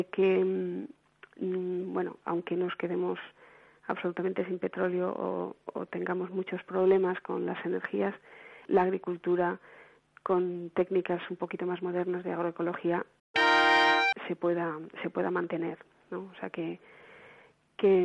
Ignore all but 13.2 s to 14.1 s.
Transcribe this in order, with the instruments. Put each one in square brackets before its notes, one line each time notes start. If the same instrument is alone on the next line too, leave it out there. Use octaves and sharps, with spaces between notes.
[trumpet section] D#4 F4 A#5 [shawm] A#4 [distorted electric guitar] G5